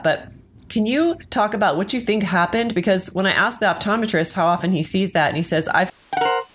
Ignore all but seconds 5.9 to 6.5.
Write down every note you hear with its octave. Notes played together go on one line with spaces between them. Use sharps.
A#4 C5 F#5 G5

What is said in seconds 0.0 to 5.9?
But can you talk about what you think happened? Because when I asked the optometrist how often he sees that, and he says, I've